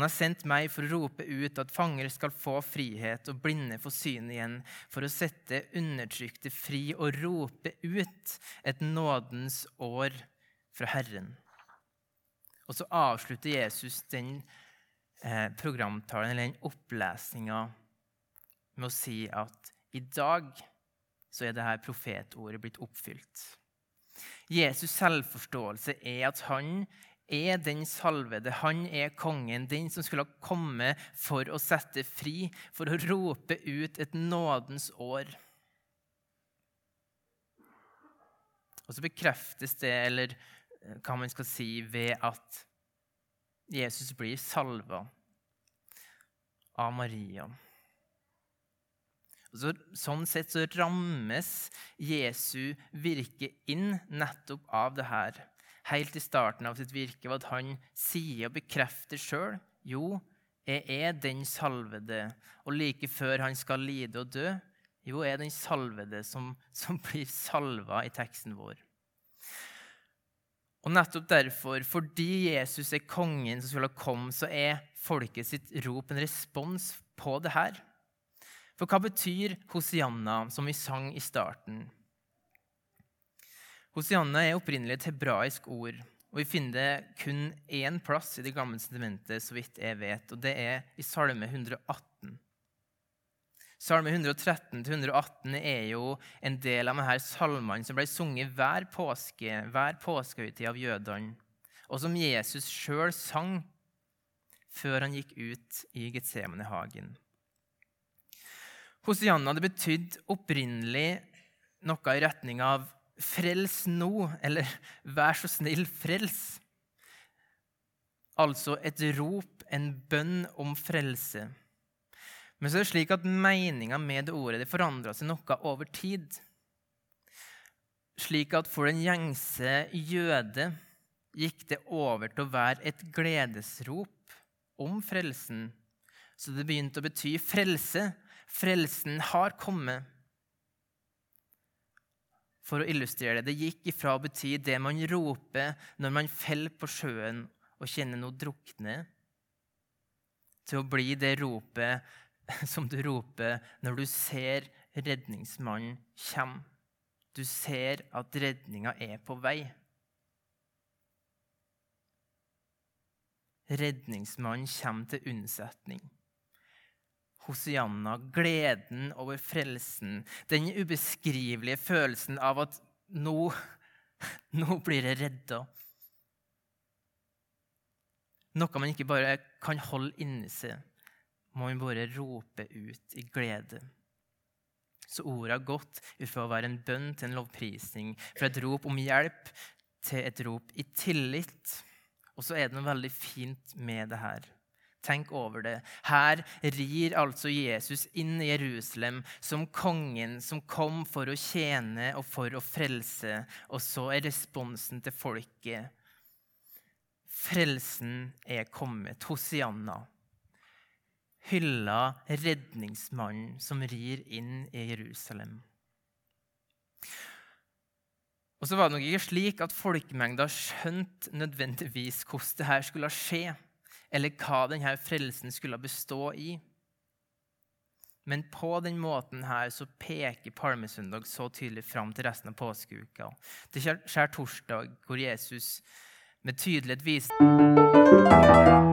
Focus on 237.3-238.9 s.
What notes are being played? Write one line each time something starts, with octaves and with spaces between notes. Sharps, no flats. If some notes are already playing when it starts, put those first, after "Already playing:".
Already playing: A4
D3
D3
A4
D4 B4
C5
G3
C5
F5
E2 E5
D5
E2
E5
E3 F5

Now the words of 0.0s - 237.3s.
har sendt meg for å rope ut at fanger skal få frihet, og blinde få syn igjen,' 'for å sette undertrykte fri og rope ut et nådens år fra Herren.' Og så avslutter Jesus den eh, programtalen, eller den opplesninga, med å si at i dag så er dette profetordet blitt oppfylt. Jesus' selvforståelse er at han er den salvede, han er kongen, den som skulle ha kommet for å sette fri, for å rope ut et nådens år. Og så bekreftes det, eller hva man skal si, ved at Jesus blir salva av Maria. Så, sånn sett så rammes Jesu virke inn nettopp av det her. Helt i starten av sitt virke ved at han sier og bekrefter sjøl jo, jeg er den salvede. Og like før han skal lide og dø, jo, jeg er den salvede som, som blir salva i teksten vår. Og nettopp derfor, fordi Jesus er kongen som skulle komme, så er folket sitt rop en respons på det her. For hva betyr Hosianna, som vi sang i starten? Hosianna er opprinnelig et hebraisk ord, og vi finner det kun én plass i Det gamle sentimentet, så vidt jeg vet, og det er i Salme 118. Salme 113-118 er jo en del av disse salmene som ble sunget hver påske, hver påskehøytid av jødene, og som Jesus sjøl sang før han gikk ut i Getsemanehagen. Hosianna det betydd opprinnelig noe i retning av 'frels nå', eller 'vær så snill, frels'. Altså et rop, en bønn om frelse. Men så er det slik at meninga med det ordet det forandra seg noe over tid. Slik at for den gjengse jøde gikk det over til å være et gledesrop om frelsen. Så det begynte å bety frelse. Frelsen har kommet. For å illustrere det, det gikk ifra å bety det man roper når man faller på sjøen og kjenner noe drukne, til å bli det ropet som du roper når du ser redningsmannen komme. du ser at redninga er på vei. Redningsmannen kommer til unnsetning. Hosianna, gleden over frelsen, den ubeskrivelige følelsen av at nå, nå blir jeg redda. Noe man ikke bare kan holde inni seg, må vi bare rope ut i glede. Så ordet har gått ut fra å være en bønn til en lovprisning, fra et rop om hjelp til et rop i tillit. Og så er det noe veldig fint med det her. Tenk over det. Her rir altså Jesus inn i Jerusalem som kongen som kom for å tjene og for å frelse. Og så er responsen til folket Frelsen er kommet. Hosianna. Hylla redningsmannen som rir inn i Jerusalem. Og så var det nok ikke slik at folkemengda skjønte nødvendigvis hvordan dette skulle skje, eller hva denne frelsen skulle bestå i. Men på den måten her så peker palmesøndag så tydelig fram til resten av påskeuka. Det skjer torsdag, hvor Jesus med tydelighet viser